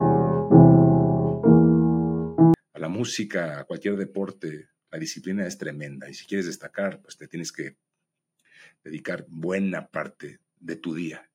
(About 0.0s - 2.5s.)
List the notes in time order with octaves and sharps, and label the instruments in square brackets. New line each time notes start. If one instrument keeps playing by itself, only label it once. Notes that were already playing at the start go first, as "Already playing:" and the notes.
Already playing: [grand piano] E1 E2 C3 E3 G3
E1 E2 C3 E3 G3
E2 E3 A#3
E3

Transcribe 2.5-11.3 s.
a la música, a cualquier deporte, la disciplina es tremenda y si quieres destacar, pues te tienes que dedicar buena parte de tu día.